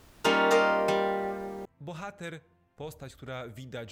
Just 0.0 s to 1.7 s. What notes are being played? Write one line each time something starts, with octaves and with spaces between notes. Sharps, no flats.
G3 A#3 C#4 D#4 F4
G4 A#4 C5 D#5
G3